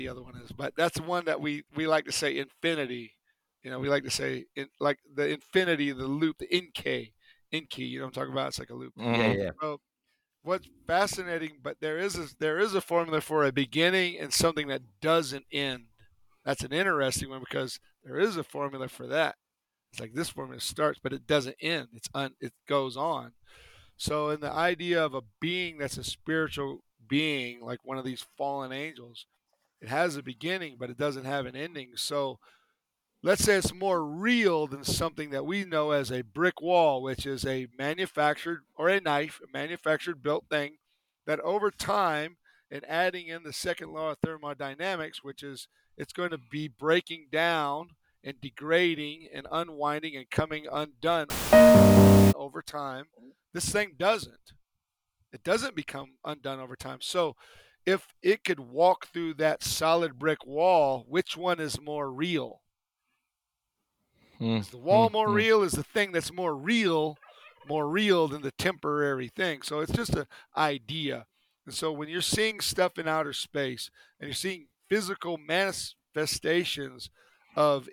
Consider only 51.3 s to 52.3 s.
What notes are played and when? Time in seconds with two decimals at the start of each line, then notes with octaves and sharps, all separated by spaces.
51.53 A#3 D#5
51.74 G2
51.97 G2